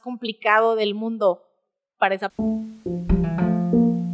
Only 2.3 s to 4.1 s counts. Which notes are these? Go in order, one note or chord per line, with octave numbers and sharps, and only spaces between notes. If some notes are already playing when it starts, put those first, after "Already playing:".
A3
F3
F3 G3
E3
F3 A3
A#3